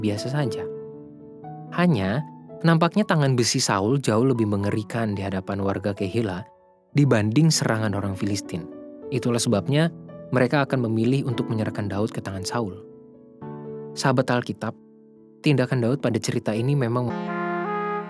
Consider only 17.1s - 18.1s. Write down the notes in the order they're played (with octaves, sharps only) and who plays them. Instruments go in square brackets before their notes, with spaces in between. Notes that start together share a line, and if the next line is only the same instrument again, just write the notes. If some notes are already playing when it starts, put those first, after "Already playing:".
Already playing: [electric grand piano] F3 G#3
[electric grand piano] F3 [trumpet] F4
[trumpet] G#4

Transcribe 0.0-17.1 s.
biasa saja. Hanya Nampaknya tangan besi Saul jauh lebih mengerikan di hadapan warga Kehila dibanding serangan orang Filistin. Itulah sebabnya mereka akan memilih untuk menyerahkan Daud ke tangan Saul. Sahabat Alkitab, tindakan Daud pada cerita ini memang